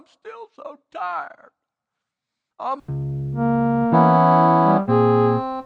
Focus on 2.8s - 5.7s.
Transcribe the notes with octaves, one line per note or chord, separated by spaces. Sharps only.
C#2
A#3
E3 B3 C#4 E4
G3
A#2 C4 G#4